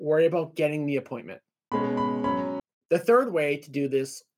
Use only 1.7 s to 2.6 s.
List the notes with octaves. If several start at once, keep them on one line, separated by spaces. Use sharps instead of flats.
B2 G#3 C#4 B5
B5
F#3 C#4 B5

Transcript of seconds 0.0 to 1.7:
Worry about getting the appointment.